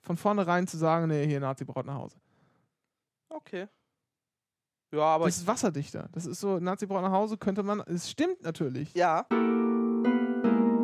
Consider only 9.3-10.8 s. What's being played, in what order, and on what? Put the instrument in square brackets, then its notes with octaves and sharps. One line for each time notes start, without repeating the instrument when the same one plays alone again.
[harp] A#3 E4 F#4 G4 A4 A#4
B3 B4 F5
G#3 A#3 D#4 E4 A#4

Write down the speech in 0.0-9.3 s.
von vornherein zu sagen, nee, hier Nazi braut nach Hause. Okay. Ja, aber das ist wasserdichter. Das ist so, Nazi braut nach Hause könnte man, es stimmt natürlich. ja,